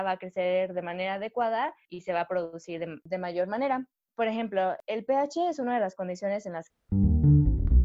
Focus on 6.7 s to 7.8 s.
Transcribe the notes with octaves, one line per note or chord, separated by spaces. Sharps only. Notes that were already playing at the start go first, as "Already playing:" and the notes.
G2
D#2
D3
G#1
D#1
B1